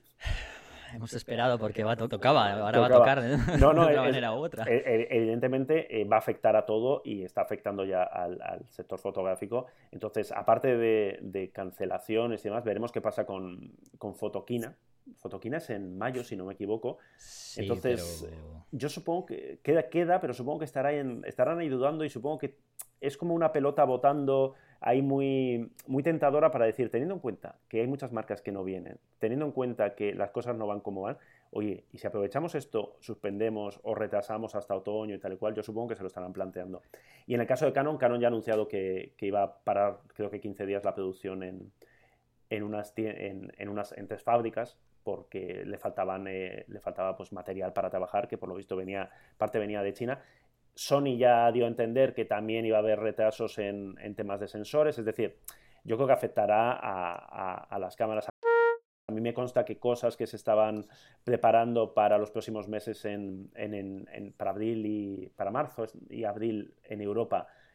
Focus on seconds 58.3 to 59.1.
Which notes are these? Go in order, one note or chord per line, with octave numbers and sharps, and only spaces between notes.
A#4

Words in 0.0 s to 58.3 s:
Hemos esperado porque va, tocaba, ahora va a tocar de no, no, una manera u otra. Evidentemente eh, va a afectar a todo y está afectando ya al, sector fotográfico. Entonces, aparte de, cancelaciones y demás, veremos qué pasa con, con Fotoquina, Fotoquina es en mayo, si no me equivoco. Entonces, yo supongo que queda, queda, pero supongo que estará en, estarán ahí dudando y supongo que es como una pelota botando ahí muy, muy tentadora para decir, teniendo en cuenta que hay muchas marcas que no vienen, teniendo en cuenta que las cosas no van como van, oye, y si aprovechamos esto, suspendemos o retrasamos hasta otoño y tal y cual, yo supongo que se lo estarán planteando. Y en el caso de Canon, Canon ya ha anunciado que, que iba a parar, creo que 15 días la producción en, en unas, en, unas tres fábricas porque le faltaban eh, le faltaba pues material para trabajar que por lo visto venía parte venía de China Sony ya dio a entender que también iba a haber retrasos en, temas de sensores, es decir, yo creo que afectará a, las cámaras.